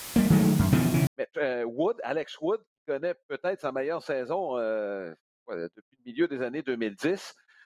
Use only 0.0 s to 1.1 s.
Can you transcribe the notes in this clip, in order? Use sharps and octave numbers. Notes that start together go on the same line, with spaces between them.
G3 A#3
D#3 F#3 G#3 A3
F#2
B2 D3 E3 F3
C#3 E3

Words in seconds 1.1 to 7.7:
Mais Wood, Alex Wood, connaît peut-être sa meilleure saison euh, depuis le milieu des années 2010.